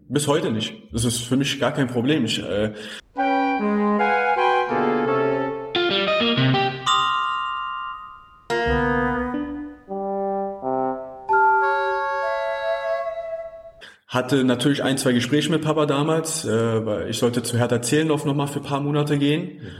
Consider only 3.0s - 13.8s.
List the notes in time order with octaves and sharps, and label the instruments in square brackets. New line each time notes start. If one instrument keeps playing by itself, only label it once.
[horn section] C#4 B4 G5
G#3
B4 F5 F#5 G#5
F#4 B4 G5 G#5 B5 C6
B2 D3 A#3 F4 G#4 A4
C3 C#4 A4
[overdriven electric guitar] F4
G3
D#5
A#3
C3
G4
[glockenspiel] C6 D6 D#6 F6 A#6 F7
[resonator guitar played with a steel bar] A#3 [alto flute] F4
[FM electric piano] C2 D3 [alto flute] B3
[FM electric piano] D4
[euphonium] G3
C3
[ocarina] G4 [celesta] A5 F6
[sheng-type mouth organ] C#5
[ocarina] E5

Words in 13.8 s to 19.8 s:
hatte natürlich ein, zwei Gespräche mit Papa damals, äh, weil ich sollte zu Hertha Zehlendorf nochmal für paar Monate gehen, mhm.